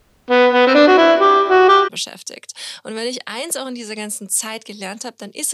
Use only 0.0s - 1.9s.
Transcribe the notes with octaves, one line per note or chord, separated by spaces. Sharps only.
B3
B3
C4
D4
F#4
E4
G4
F#4
G4